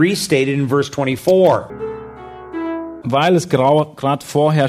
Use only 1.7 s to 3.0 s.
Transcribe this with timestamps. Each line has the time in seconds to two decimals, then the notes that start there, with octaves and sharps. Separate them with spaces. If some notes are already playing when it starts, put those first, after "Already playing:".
Already playing: C#2 B2 G#3
1.80 A4
2.17 F#4
2.54 E4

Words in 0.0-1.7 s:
restated in verse 24.